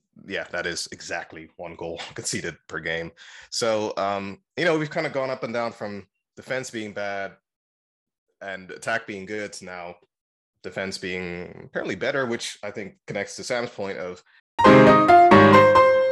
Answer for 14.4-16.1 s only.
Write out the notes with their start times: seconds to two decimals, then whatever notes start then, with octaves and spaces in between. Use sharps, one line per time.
14.59 A#5
14.64 C3 D#3 G#3 C5 C6
14.87 D#4 D#5
15.08 F4 F5
15.31 G#2 D#3 G3 C#5 C#6
15.53 C5 C6
15.75 C5 C6